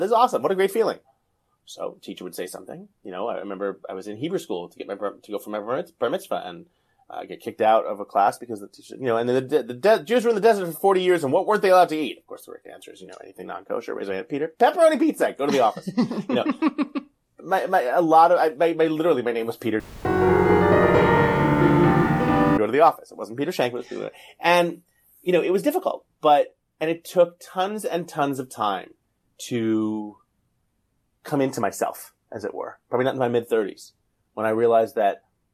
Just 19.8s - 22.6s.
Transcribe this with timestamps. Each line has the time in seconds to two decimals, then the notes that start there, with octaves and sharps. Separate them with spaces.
20.05 F#1 F#4
20.22 A#4
20.27 F3 G#4
20.45 G#4
20.49 F#1 A#4
20.61 D5
20.72 F#1 D#5
20.83 A#4
20.94 D2 A#4
21.17 D2
21.39 D3
21.61 F3
21.84 D#2
22.06 D#2
22.20 B3
22.28 D#2 D4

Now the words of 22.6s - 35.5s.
Go to the office. It wasn't Peter Shank. Was Peter. And, you know, it was difficult, but, and it took tons and tons of time to come into myself, as it were. Probably not in my mid 30s when I realized that,